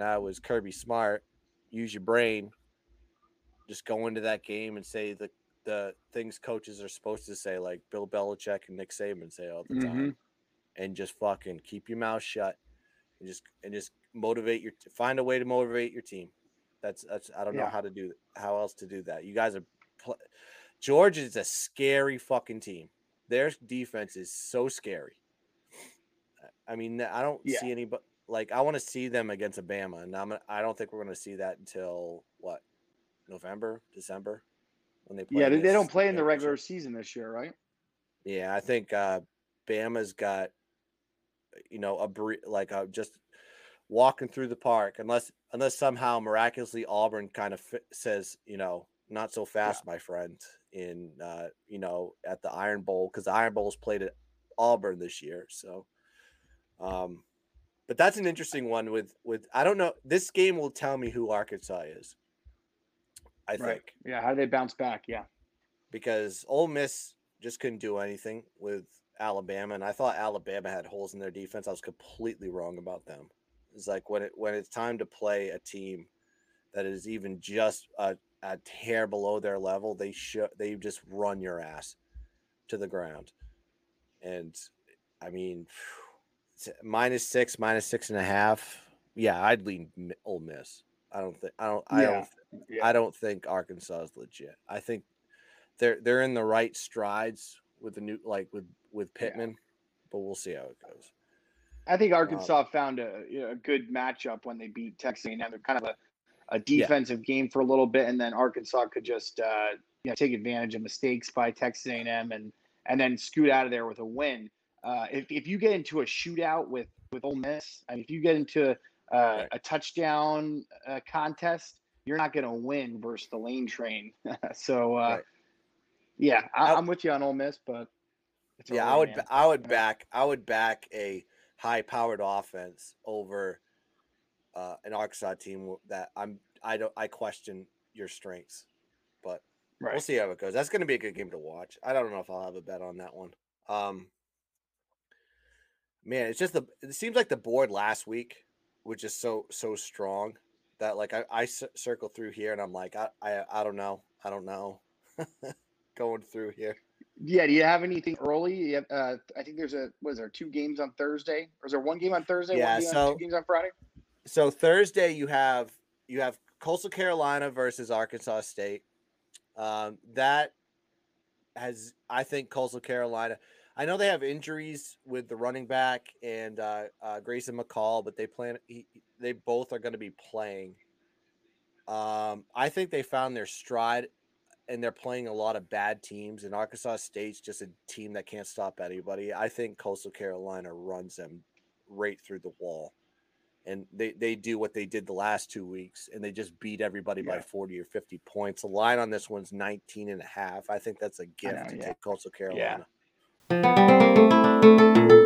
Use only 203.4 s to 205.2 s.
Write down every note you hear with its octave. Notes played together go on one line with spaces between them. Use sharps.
F3
B3
G3
C4
A#3
A3
E4
D4
A3
A4
A#2
A4